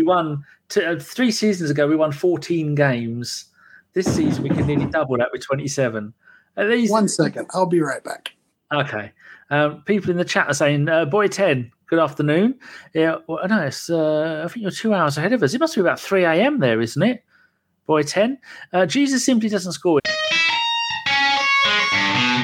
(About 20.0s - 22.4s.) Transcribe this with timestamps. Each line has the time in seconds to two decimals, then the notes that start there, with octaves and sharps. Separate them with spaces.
20.05 D#5
20.32 E4
20.50 A#5
21.07 C#4
21.37 C#5
21.65 G#3
21.79 C#5
21.92 G2
22.15 B2